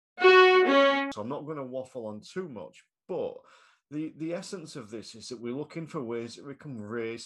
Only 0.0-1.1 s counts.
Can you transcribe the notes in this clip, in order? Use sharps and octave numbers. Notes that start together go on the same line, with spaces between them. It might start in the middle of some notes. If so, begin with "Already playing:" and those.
F#4
C#4